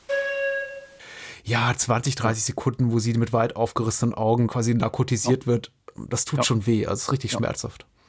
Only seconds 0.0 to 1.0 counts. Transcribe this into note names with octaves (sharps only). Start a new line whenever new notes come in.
C#5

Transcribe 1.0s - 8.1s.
ja, 20, 30 Sekunden, wo sie mit weit aufgerissenen Augen quasi narkotisiert ja. wird, das tut ja. schon weh, also es ist richtig schmerzhaft.